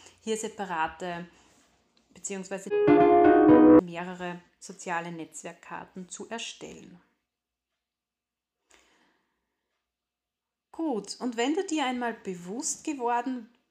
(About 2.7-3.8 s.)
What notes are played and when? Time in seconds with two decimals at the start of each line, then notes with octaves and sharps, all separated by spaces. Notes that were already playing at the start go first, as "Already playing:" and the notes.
Already playing: G#4
2.87 D4 F4
3.00 D4 F4
3.24 D#4 F#4
3.48 B3 D#4